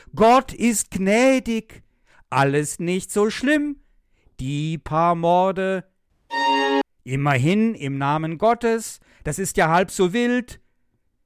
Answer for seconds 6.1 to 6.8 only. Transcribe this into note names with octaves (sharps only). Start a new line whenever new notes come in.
C#4 G#4 A#5